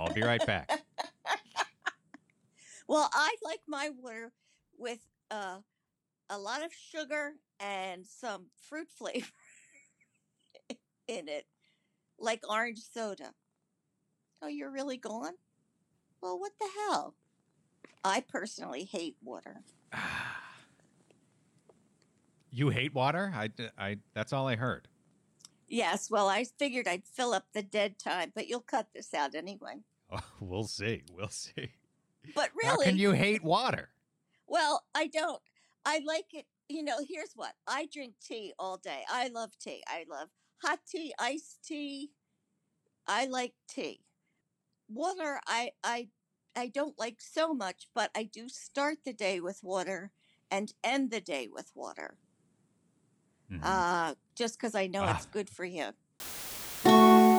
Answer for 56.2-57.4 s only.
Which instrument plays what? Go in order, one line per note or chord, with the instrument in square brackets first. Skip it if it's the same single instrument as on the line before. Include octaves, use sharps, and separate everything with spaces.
[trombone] A3 [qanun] F#4 C#6